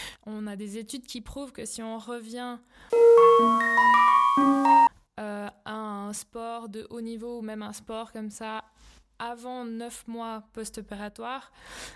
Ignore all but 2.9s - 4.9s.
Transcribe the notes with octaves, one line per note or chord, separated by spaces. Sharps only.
A#4
C#6
A#3
A#6
B5
D6
C#6
C#4
A#5